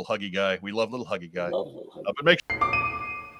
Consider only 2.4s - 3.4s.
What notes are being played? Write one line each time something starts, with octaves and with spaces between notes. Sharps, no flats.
C7
D6
D#7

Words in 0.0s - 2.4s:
huggy guy. We love little huggy guy. Little. Uh, but make